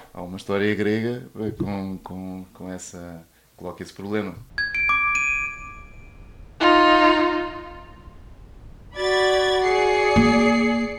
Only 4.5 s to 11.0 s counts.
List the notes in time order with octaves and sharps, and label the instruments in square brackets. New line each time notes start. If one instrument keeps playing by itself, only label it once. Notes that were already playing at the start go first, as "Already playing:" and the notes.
[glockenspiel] G#6
D7
D6
D#7
[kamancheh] D#4 F4
[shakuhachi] F#4 [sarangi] D5 [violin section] B5 G#6 A6
[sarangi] G#4 [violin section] D5 C7 C#7
[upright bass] A#3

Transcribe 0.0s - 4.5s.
há uma história grega com, com, com essa. coloca esse problema.